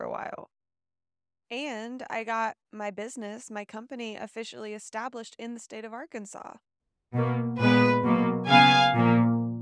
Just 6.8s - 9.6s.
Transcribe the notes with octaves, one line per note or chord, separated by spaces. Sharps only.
B2 A#3
A#2 G#3 B3 B4
B2 F#3 A#3
C#3 F#3 B3 F5 G#5
A#2 F3 A#3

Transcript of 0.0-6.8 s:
a while. And I got my business, my company officially established in the state of Arkansas.